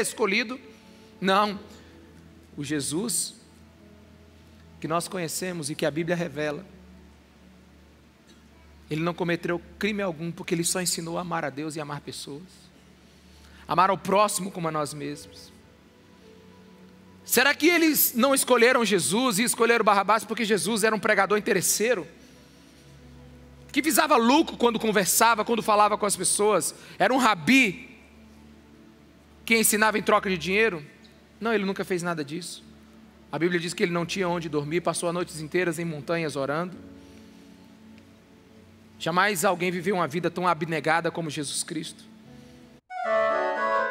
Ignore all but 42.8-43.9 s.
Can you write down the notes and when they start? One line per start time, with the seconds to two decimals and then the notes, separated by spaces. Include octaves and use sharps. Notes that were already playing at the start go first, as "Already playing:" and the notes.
42.90 F#5
42.97 F5
43.04 A3 D5 E5
43.29 D4 F#4 C#5 D#5
43.56 A3 B4 C#5
43.74 C5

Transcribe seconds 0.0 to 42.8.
escolhido? Não. O Jesus que nós conhecemos e que a Bíblia revela, ele não cometeu crime algum porque ele só ensinou a amar a Deus e amar pessoas, amar ao próximo como a nós mesmos. Será que eles não escolheram Jesus e escolheram Barrabás porque Jesus era um pregador interesseiro? Que visava lucro quando conversava, quando falava com as pessoas? Era um rabi que ensinava em troca de dinheiro? Não, ele nunca fez nada disso. A Bíblia diz que ele não tinha onde dormir, passou as noites inteiras em montanhas orando. Jamais alguém viveu uma vida tão abnegada como Jesus Cristo.